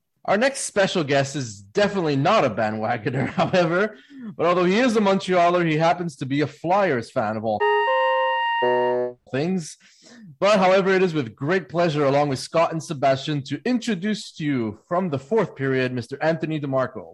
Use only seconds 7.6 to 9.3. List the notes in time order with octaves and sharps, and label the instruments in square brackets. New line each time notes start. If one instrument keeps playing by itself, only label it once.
[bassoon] G#4 [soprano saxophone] A#5
[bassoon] C5
B2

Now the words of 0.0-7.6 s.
Our next special guest is definitely not a bandwagoner, however, but although he is a Montrealer, he happens to be a Flyers fan of all